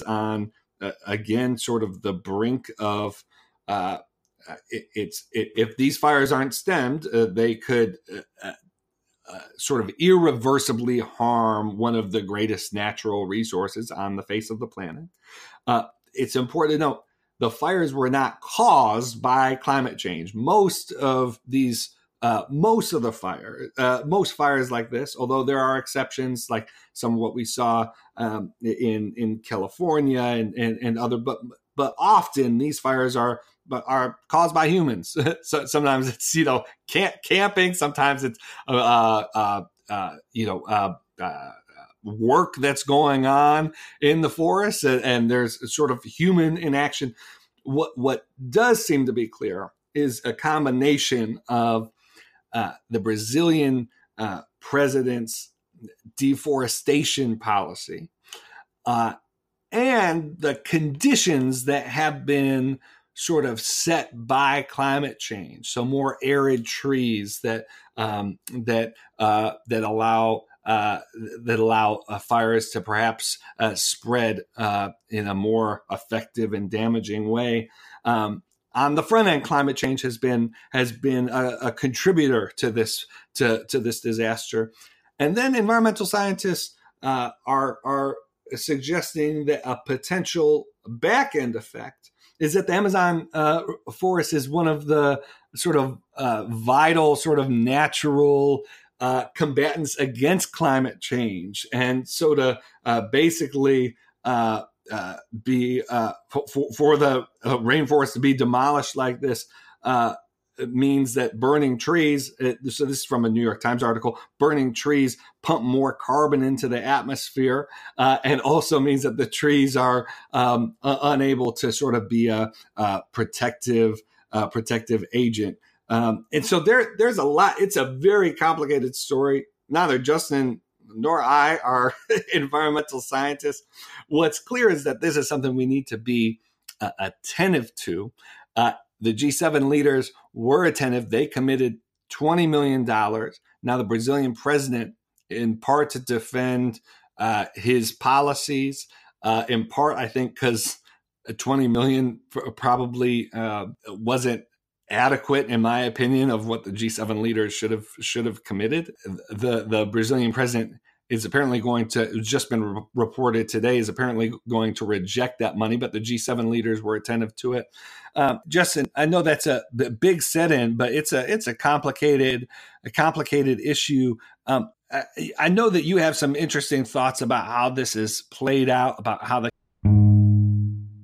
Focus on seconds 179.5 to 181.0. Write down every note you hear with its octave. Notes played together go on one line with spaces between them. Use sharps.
G#2